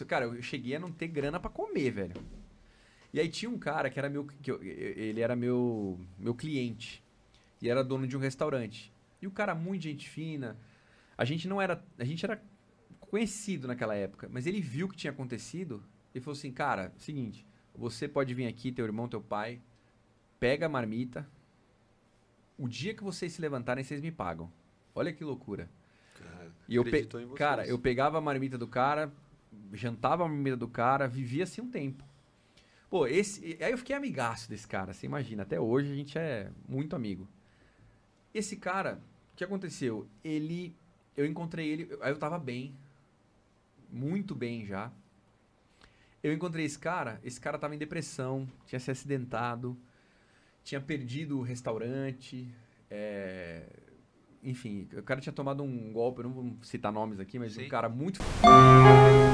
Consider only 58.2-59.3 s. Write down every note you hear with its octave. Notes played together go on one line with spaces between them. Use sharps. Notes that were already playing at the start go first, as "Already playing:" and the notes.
C3 F5 D6
G#4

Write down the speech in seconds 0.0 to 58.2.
Cara, eu cheguei a não ter grana para comer, velho. E aí tinha um cara que era meu, que eu, ele era meu, meu cliente e era dono de um restaurante. E o cara muito gente fina. A gente não era, a gente era conhecido naquela época, mas ele viu o que tinha acontecido e falou assim, cara, seguinte, você pode vir aqui, teu irmão, teu pai, pega a marmita. O dia que vocês se levantarem, vocês me pagam. Olha que loucura. Cara, e eu pe... cara, eu pegava a marmita do cara, jantava a marmita do cara, vivia assim um tempo. Pô, esse. Aí eu fiquei amigaço desse cara, você imagina. Até hoje a gente é muito amigo. Esse cara, o que aconteceu? Ele. Eu encontrei ele. Aí eu tava bem. Muito bem já. Eu encontrei esse cara. Esse cara tava em depressão, tinha se acidentado, tinha perdido o restaurante. É, enfim, o cara tinha tomado um golpe, eu não vou citar nomes aqui, mas Sim. um cara muito